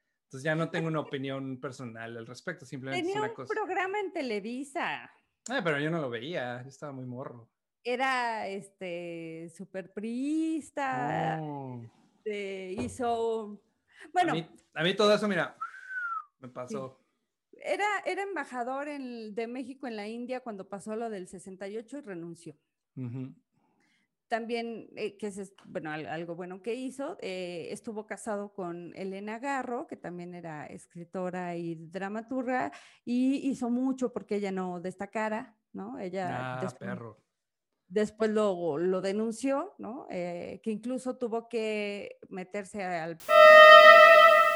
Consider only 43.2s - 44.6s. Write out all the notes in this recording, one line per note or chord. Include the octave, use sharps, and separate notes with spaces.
D#5 E5